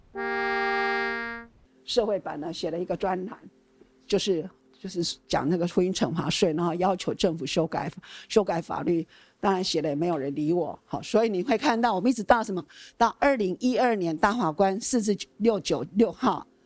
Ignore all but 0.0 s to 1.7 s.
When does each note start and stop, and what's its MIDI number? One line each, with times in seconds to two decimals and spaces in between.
0.16 1.45 58
0.16 1.23 67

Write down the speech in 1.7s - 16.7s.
社会版呢写了一个专栏，就是就是讲那个婚姻惩罚税，然后要求政府修改修改法律。当然写了也没有人理我，好，所以你会看到我们一直到什么？到二零一二年大法官四至六九六号